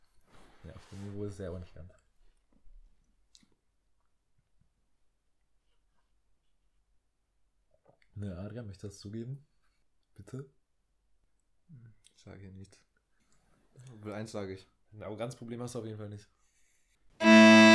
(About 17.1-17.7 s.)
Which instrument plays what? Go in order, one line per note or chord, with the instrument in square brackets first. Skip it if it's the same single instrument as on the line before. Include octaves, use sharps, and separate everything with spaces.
[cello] A3 [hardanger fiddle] E4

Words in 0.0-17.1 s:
Ja, auf dem Niveau ist es ja auch nicht ganz. Ne, Adrian, möchtest du das zugeben? Bitte? Ich sage hier nichts. Wohl eins sage ich. Ein Arroganzproblem hast du auf jeden Fall nicht.